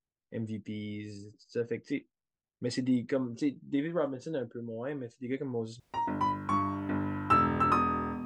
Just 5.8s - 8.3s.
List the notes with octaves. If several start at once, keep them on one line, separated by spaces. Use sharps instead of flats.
A#5
G1
B5
G2 C#6
G1
E1 E6
E6
B2 D#6